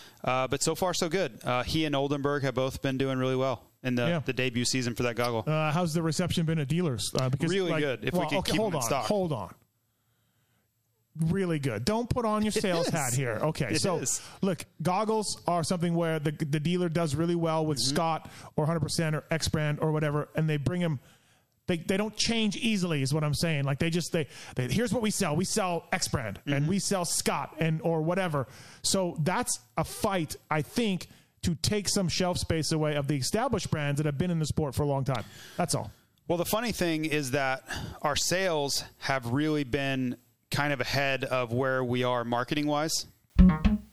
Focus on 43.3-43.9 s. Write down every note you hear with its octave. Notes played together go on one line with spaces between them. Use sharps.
F#3
D#3
G#3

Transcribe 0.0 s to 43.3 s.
Uh, but so far, so good. Uh, he and Oldenburg have both been doing really well in the, Yeah. the debut season for that goggle. Uh, how's the reception been at dealers? Uh, because Really like- good, if we well, could okay, keep hold them in on, stock. hold on. Really good. Don't put on your sales hat here. Okay, It so is. look, goggles are something where the the dealer does really well with Mm-hmm. Scott or 100% or X brand or whatever, and they bring them. They, they don't change easily, is what I'm saying. Like they just they, they here's what we sell. We sell X brand Mm-hmm. and we sell Scott and or whatever. So that's a fight, I think, to take some shelf space away of the established brands that have been in the sport for a long time. That's all. Well, the funny thing is that our sales have really been kind of ahead of where we are marketing wise.